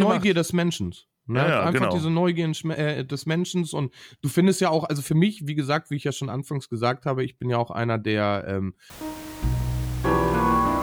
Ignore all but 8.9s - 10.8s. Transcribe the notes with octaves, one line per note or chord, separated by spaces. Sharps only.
D#4
B1
E2 E3 F3 C#4 G4 C#5 B5
G3 A#3 B4 C#6
F2 D4 E4